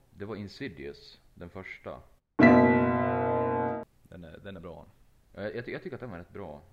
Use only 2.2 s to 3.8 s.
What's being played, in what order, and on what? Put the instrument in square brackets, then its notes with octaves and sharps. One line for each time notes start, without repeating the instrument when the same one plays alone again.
[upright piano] F#1 B2 E5 B6